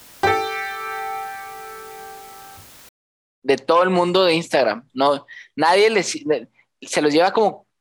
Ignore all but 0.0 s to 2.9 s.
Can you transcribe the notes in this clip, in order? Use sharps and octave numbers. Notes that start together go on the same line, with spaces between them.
G4 A4